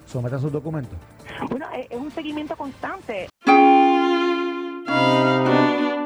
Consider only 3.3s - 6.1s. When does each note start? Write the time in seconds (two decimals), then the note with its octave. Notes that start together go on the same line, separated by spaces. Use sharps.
3.47 C#4 F4 G#4 G5
4.88 C3 C#4 D#4 F5 B5
5.46 B3 D4 F#4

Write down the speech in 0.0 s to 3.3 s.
sometan sus documentos? Bueno, es un seguimiento constante.